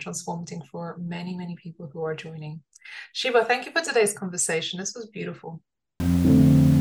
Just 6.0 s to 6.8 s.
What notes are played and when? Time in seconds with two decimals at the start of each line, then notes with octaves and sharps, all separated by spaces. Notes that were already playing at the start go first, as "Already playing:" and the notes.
Already playing: F2
6.24 D3 A3 C4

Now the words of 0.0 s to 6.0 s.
transformating for many, many people who are joining. Sheba, thank you for today's conversation. This was beautiful.